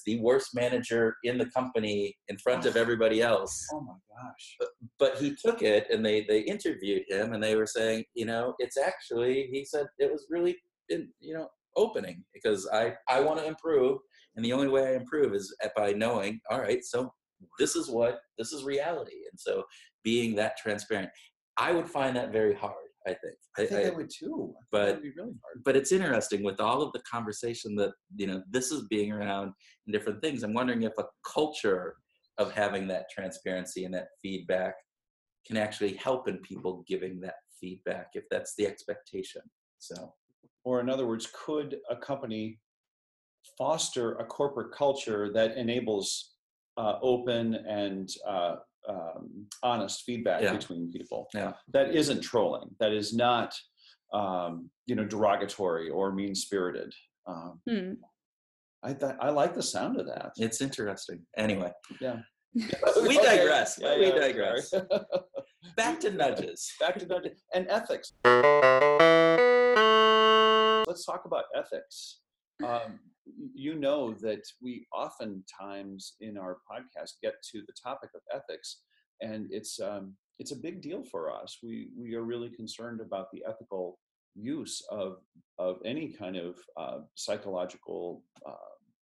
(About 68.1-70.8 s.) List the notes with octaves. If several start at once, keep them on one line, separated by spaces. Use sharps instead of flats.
B2
D3
C3
D3
E3
B3
A3